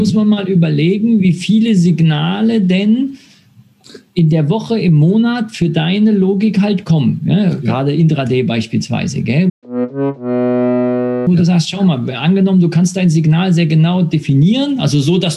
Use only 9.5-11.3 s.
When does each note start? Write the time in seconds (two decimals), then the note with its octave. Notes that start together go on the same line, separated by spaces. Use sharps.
9.65 B2
9.91 C#3
10.17 B2